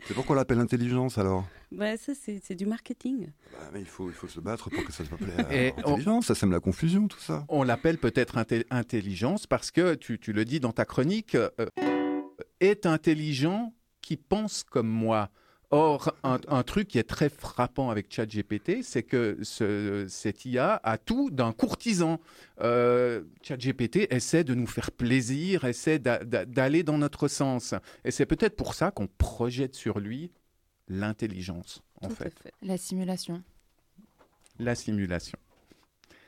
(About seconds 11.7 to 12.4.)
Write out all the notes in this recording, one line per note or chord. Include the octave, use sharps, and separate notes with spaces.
D4 F#4 B4